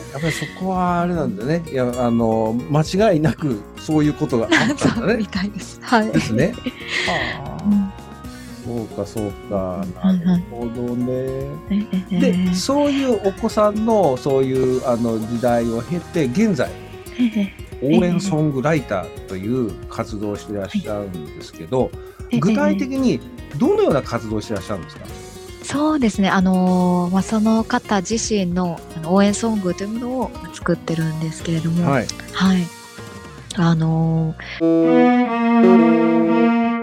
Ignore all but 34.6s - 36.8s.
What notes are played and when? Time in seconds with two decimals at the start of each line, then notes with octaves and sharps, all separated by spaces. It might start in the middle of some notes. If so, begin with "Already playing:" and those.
Already playing: E3
34.84 B3
35.31 A#3
35.63 F#3
35.78 E3
36.26 A#3